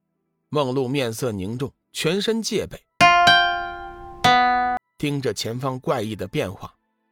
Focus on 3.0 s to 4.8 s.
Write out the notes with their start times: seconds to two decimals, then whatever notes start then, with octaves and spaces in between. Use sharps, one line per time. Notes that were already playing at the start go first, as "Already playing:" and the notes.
3.01 F4
3.27 G5
4.24 B3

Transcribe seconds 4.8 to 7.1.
盯着前方怪异的变化。